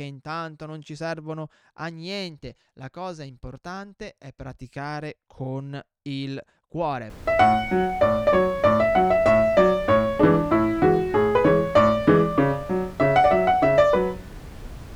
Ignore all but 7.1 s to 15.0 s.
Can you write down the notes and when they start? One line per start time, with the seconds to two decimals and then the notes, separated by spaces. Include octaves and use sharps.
7.27 E5
7.39 A2 F#5
7.71 F#3
8.01 A2 D5
8.27 D5
8.32 F#3 C#5
8.64 A2 D5
8.80 E5
8.95 F#3 F#5
9.10 E5
9.26 A2 E5
9.57 F#3 D5
9.88 A2 C#5
10.19 E3 G#3 D4
10.51 A2 E4
10.82 E3 G#3 F#4
11.14 A2 G#4
11.35 B4
11.44 E3 G#3 C#5
11.75 A2 D5
12.07 E3 G#3
12.38 C#3
12.69 F#3
13.00 C#3 E5
13.16 F#5
13.24 D5
13.31 F#3 E5
13.47 F#5
13.62 C#3 E5
13.78 D5
13.93 F#3 B4